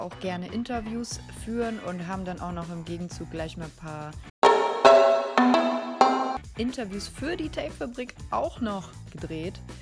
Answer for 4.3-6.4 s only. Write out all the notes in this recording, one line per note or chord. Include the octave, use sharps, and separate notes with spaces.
A4 A#4 C#5
B4 C#5 E5
B3
E4
C4